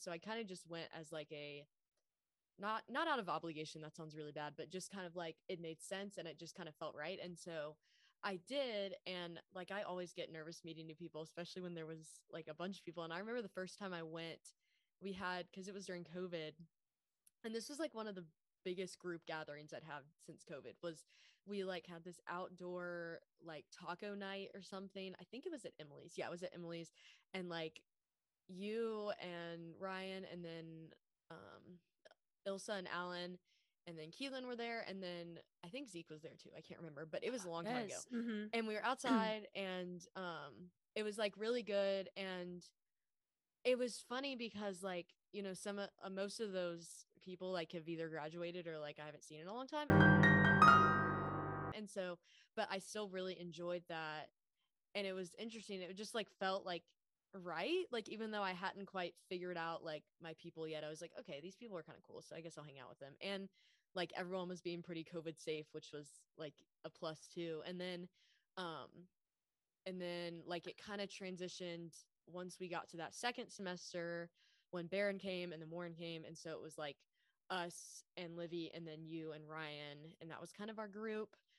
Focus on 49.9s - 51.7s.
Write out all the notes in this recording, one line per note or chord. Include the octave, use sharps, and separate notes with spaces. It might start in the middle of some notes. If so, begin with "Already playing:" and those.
Already playing: G1 G2 D#3 G6
G6
A#6
G6
D#6
F6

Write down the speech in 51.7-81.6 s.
And so but I still really enjoyed that. And it was interesting. It just like felt like right? Like even though I hadn't quite figured out like my people yet I was like okay these people are kind of cool so I guess I'll hang out with them. And like everyone was being pretty covid safe which was like a plus too. And then um and then like it kind of transitioned once we got to that second semester when Baron came and then Warren came and so it was like us and Livy and then you and Ryan and that was kind of our group